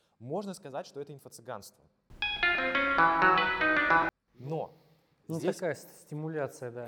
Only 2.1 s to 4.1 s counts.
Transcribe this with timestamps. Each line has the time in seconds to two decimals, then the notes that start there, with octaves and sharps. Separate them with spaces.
2.22 G#5
2.43 F4
2.58 C4
2.75 C#4
2.98 E3
3.22 F#3
3.38 B4
3.61 D#4
3.77 D4
3.90 E3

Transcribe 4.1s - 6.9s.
Но ну, здесь такая стимуляция, да.